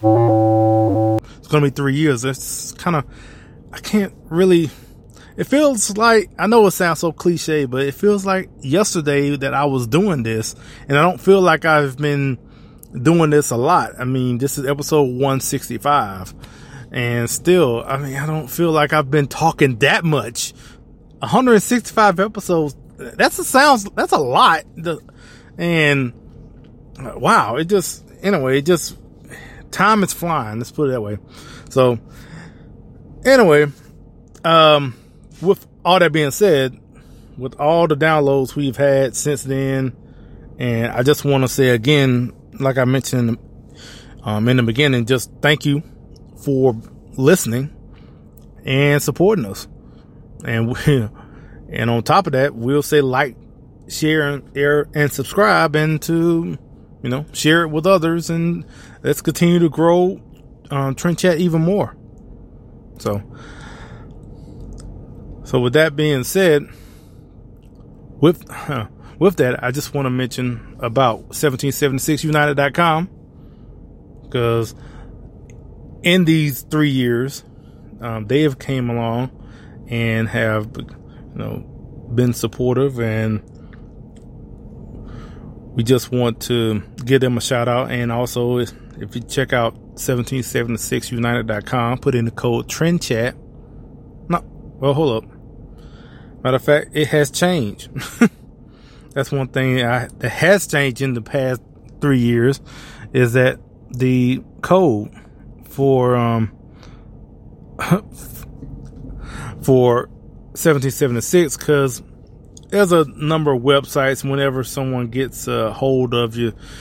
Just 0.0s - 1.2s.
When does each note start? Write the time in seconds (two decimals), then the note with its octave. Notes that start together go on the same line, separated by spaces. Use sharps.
0.03 A2
0.16 A#2
0.29 A2
0.89 G2
0.95 A2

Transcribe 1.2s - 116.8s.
it's gonna be three years. It's kind of I can't really. It feels like I know it sounds so cliche, but it feels like yesterday that I was doing this, and I don't feel like I've been doing this a lot. I mean, this is episode 165, and still, I mean, I don't feel like I've been talking that much 165 episodes. That's a sounds. That's a lot. And wow, it just anyway. It just time is flying. Let's put it that way. So anyway, um, with all that being said, with all the downloads we've had since then, and I just want to say again, like I mentioned um, in the beginning, just thank you for listening and supporting us and we, and on top of that, we'll say like, share, and, air, and subscribe, and to you know share it with others, and let's continue to grow um, Trend Chat even more. So, so with that being said, with uh, with that, I just want to mention about 1776united.com because in these three years, um, they have came along and have you know been supportive and we just want to give them a shout out and also if you check out 1776united.com, put in the code trend chat. No, well, hold up. Matter of fact, it has changed. That's one thing I, that has changed in the past three years is that the code for um for 1776 because there's a number of websites whenever someone gets a hold of your